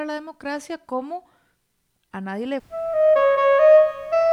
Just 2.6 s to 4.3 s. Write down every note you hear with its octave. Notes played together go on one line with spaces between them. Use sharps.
E5
D#5
C#5
C#5
D#5
E5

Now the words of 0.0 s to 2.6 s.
la democracia como a nadie le